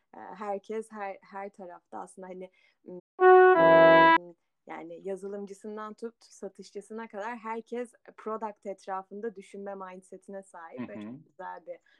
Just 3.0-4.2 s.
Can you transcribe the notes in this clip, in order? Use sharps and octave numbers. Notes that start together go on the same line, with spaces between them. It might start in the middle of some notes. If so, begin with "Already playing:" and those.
F#4
F#2 E3 E4